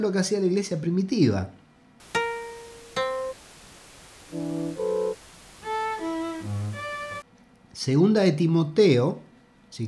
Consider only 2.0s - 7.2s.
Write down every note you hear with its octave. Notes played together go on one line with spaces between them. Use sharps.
A#4
C4
E3 D4
F#3 A4 B4 C5
A4
E4
G#2
D5